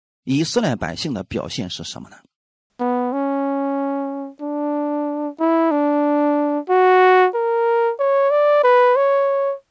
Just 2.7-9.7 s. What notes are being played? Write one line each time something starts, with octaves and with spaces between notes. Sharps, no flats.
B3
C#4
D4
E4
D4
F#4
A#4
C#5
D5
B4
C#5